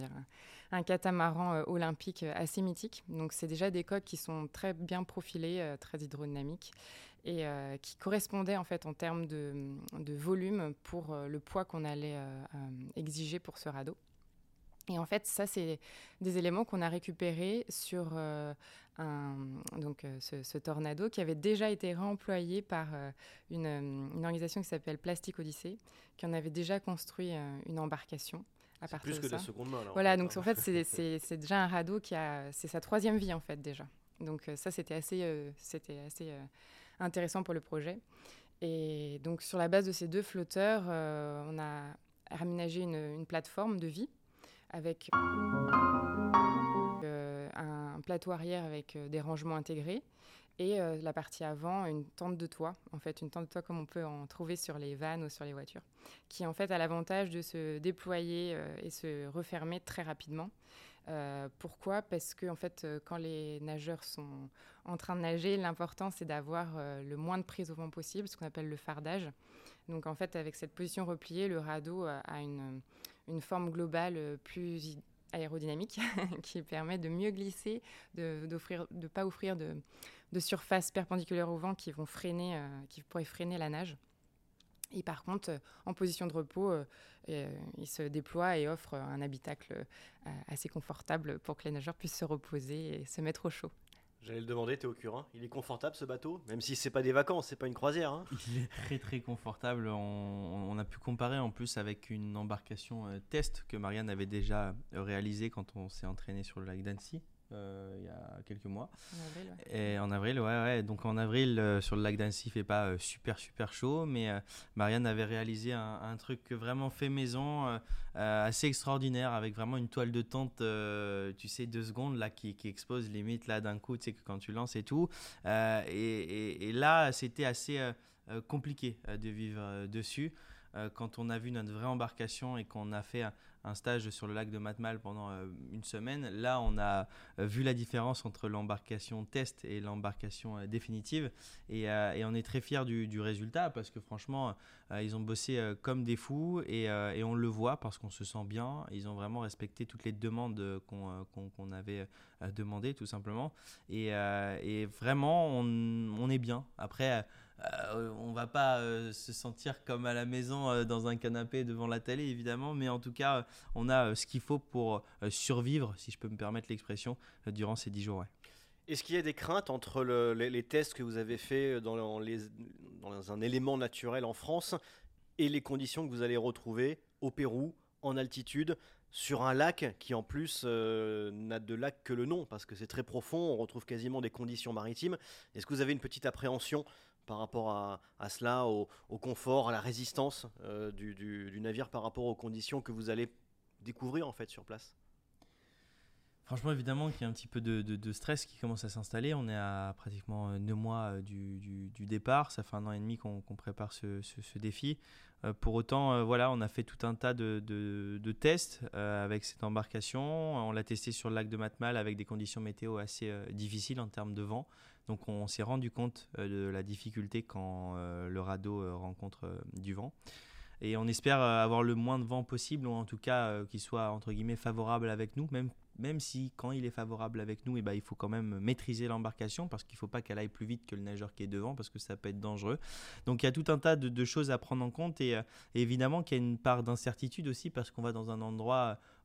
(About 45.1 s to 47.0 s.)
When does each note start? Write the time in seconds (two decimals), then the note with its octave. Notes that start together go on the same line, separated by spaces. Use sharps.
45.13 F2 C#6 F6
45.33 G#3
45.53 C#3
45.68 F6
45.73 F2 C6 D#6
45.93 F2
46.14 G#3
46.34 C3 A#5 C#6
46.54 A#3
46.74 G3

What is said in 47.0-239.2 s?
euh, un plateau arrière avec euh, des rangements intégrés et la partie avant, une tente de toit, en fait, une tente de toit comme on peut en trouver sur les vannes ou sur les voitures, qui en fait a l'avantage de se déployer et se refermer très rapidement. Euh, pourquoi? Parce que en fait, euh, quand les nageurs sont en train de nager, l'important c'est d'avoir euh, le moins de prise au vent possible, ce qu'on appelle le fardage. Donc en fait, avec cette position repliée, le radeau a une, une forme globale plus aérodynamique qui permet de mieux glisser, de ne pas offrir de, de surface perpendiculaire au vent qui vont freiner, qui pourraient freiner la nage. Et par contre, euh, en position de repos, euh, euh, il se déploie et offre un habitacle assez confortable pour que les nageurs puissent se reposer et se mettre au chaud. J'allais le demander, Théo Curin. Il est confortable ce bateau? Même si c'est pas des vacances, c'est pas une croisière. Hein. il est très très confortable. On, a pu comparer en plus avec une embarcation test que Marianne avait déjà réalisée quand on s'est entraîné sur le lac d'Annecy. Euh, il y a quelques mois. En avril, ouais. Et en avril, ouais, ouais. Donc en avril, euh, sur le lac d'Annecy, il fait pas euh, super, super chaud, mais Marianne avait réalisé un, un truc vraiment fait maison, assez extraordinaire, avec vraiment une toile de tente, tu sais, deux secondes, là, qui, qui expose limite, là, d'un coup, tu sais, que quand tu lances et tout. Et, et- et là, c'était assez compliqué de vivre dessus. Quand on a vu notre vraie embarcation et qu'on a fait un, stage sur le lac de Matmal pendant euh, une semaine, là, on a euh, vu la différence entre l'embarcation test et l'embarcation euh, définitive. Et, on est très fiers du, résultat parce que franchement, ils ont bossé comme des fous et, on le voit parce qu'on se sent bien. Ils ont vraiment respecté toutes les demandes qu'on avait demandées, tout simplement. Et, vraiment, on, est bien. Après, euh, on va pas se sentir comme à la maison dans un canapé devant la télé, évidemment, mais en tout cas, on a euh, ce qu'il faut pour euh, survivre, si je peux me permettre l'expression, euh, durant ces 10 jours. Est-ce qu'il y a des craintes entre le- les, tests que vous avez faits dans, un élément naturel en France et les conditions que vous allez retrouver au Pérou, en altitude, sur un lac qui en plus n'a de lac que le nom, parce que c'est très profond, on retrouve quasiment des conditions maritimes. Est-ce que vous avez une petite appréhension par rapport à, cela, au, confort, à la résistance du navire par rapport aux conditions que vous allez découvrir en fait sur place Franchement, évidemment qu'il y a un petit peu de, stress qui commence à s'installer. On est à pratiquement 9 mois euh, du, départ. Ça fait un an et demi qu'on prépare ce, défi. Euh, pour autant, euh, voilà, on a fait tout un tas de, tests avec cette embarcation. On l'a testé sur le lac de Matmal avec des conditions météo assez difficiles en termes de vent. Donc on s'est rendu compte de la difficulté quand le radeau rencontre du vent. Et on espère euh, avoir le moins de vent possible, ou en tout cas euh, qu'il soit entre guillemets favorable avec nous, même, même si quand il est favorable avec nous, eh ben, il faut quand même maîtriser l'embarcation parce qu'il ne faut pas qu'elle aille plus vite que le nageur qui est devant parce que ça peut être dangereux. Donc il y a tout un tas de, choses à prendre en compte et, euh, et évidemment qu'il y a une part d'incertitude aussi parce qu'on va dans un endroit